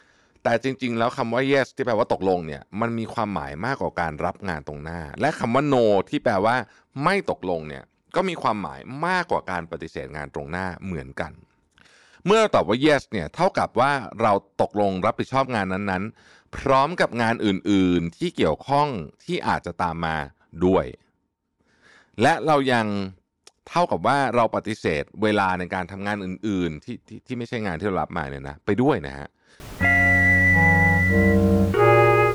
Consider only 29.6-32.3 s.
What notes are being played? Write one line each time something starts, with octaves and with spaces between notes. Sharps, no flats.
F#2 C#4 F5 B6
E3
C2
A#2 F#4 G#4 A#4